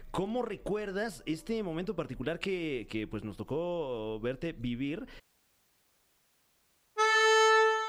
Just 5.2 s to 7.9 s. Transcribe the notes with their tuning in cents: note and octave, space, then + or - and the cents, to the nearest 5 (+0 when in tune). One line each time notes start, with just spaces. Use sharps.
A4 +0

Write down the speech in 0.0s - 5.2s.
¿Cómo recuerdas este momento particular que, que, pues nos tocó verte vivir?